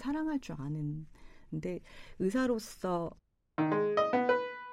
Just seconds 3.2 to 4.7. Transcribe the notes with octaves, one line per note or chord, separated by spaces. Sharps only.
D#3
G#3
D#5
B3
B4